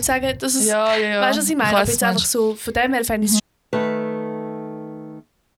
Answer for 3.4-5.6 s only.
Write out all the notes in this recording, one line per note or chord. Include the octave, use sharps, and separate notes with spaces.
D#3 A3 B4